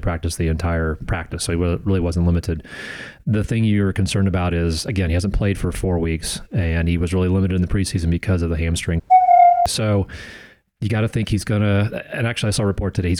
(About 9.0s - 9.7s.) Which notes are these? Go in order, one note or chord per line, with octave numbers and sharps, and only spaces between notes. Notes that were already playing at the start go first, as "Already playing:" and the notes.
F#5
F5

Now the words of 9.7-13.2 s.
So you got to think he's going to, and actually, I saw a report today, he's